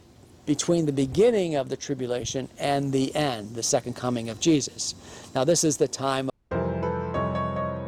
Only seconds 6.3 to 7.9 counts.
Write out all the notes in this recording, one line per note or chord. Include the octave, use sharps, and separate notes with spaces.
F2 C3 E3 G3 A#4 C5
A4 B4
F2 C3 E3 G3 C#5 D#5
C#5 D#5
C#5 D#5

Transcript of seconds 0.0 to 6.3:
between the beginning of the tribulation and the end, the second coming of Jesus. Now, this is the time